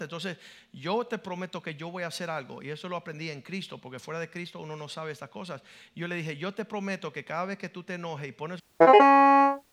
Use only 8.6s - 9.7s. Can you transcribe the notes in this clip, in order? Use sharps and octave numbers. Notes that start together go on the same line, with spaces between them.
E3
C4
G#4
C#4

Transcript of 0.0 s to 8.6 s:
Entonces, yo te prometo que yo voy a hacer algo. Y eso lo aprendí en Cristo, porque fuera de Cristo uno no sabe estas cosas. Yo le dije, yo te prometo que cada vez que tú te enojes y pones